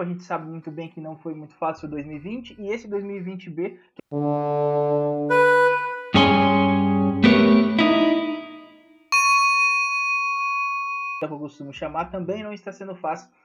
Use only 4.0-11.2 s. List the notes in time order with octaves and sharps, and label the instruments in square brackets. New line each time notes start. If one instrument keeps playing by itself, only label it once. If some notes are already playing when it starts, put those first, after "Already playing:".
[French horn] D3
[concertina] B4
[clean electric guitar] G2 C#4 G#4 C#5 G#5 C6
A3 B3 G4 A#4 B4 C#5
D#4 E4
[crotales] C#6 D#7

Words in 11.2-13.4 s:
é o que eu costumo chamar, também não está sendo fácil.